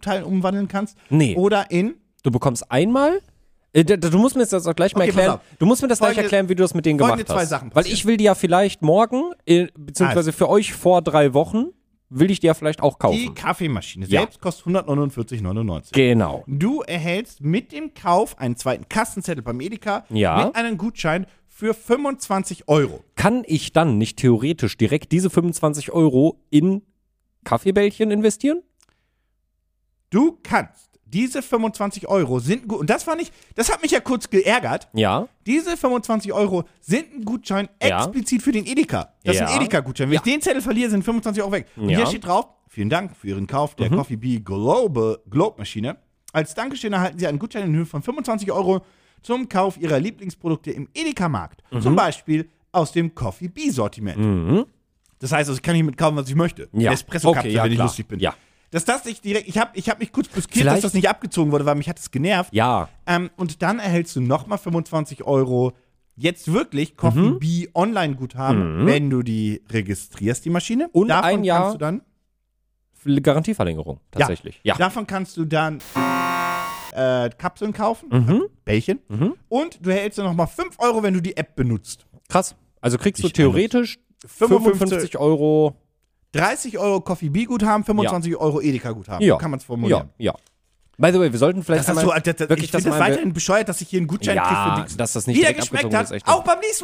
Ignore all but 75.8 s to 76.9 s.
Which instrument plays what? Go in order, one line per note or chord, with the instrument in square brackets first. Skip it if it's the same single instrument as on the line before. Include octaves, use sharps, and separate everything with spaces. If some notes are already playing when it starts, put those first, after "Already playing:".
[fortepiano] C3 F#3 [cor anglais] F3 [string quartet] A#5 B5 [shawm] C#6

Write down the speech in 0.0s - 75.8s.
Teil umwandeln kannst Nee. oder in Du bekommst einmal. Äh, Du musst mir das auch gleich mal Okay, erklären. Du musst mir das gleich Folgende- erklären, wie du das mit denen gemacht hast. Sachen Weil ich will die ja vielleicht morgen, äh, beziehungsweise für euch vor drei Wochen, will ich die ja vielleicht auch die kaufen. Kaffeemaschine Ja. selbst kostet 149,99. Genau. Du erhältst mit dem Kauf einen zweiten Kassenzettel beim Edeka Ja. mit einem Gutschein für 25 Euro. Kann ich dann nicht theoretisch direkt diese 25 Euro in Kaffeebällchen investieren? Du kannst diese 25 Euro sind gut. Und das fand ich, das hat mich ja kurz geärgert. Ja. Diese 25 Euro sind ein Gutschein Ja. explizit für den Edeka. Das ist Ja. ein Edeka-Gutschein. Wenn ich den Zettel verliere, sind 25 Euro weg. Und Ja. Mhm. hier steht drauf, vielen Dank für Ihren Kauf der Coffee Bee Global Globe Maschine. Als Dankeschön erhalten Sie einen Gutschein in Höhe von 25 Euro zum Kauf Ihrer Lieblingsprodukte im Edeka-Markt. Mhm. Zum Beispiel aus dem Coffee Bee-Sortiment. Das heißt, also ich kann hier mitkaufen, was ich möchte. Ja. Espresso-Kapsel, Okay, ja, wenn ich lustig bin. Ja. Dass das nicht direkt, ich habe ich hab mich kurz brüskiert, dass das nicht abgezogen wurde, weil mich hat es genervt. Ja. Ähm, und dann erhältst du nochmal 25 Euro jetzt wirklich Coffee Mhm. Bee Online-Guthaben, wenn du die registrierst, die Maschine. Und ein Jahr- kannst du dann, Garantieverlängerung, tatsächlich. Ja. Davon kannst du dann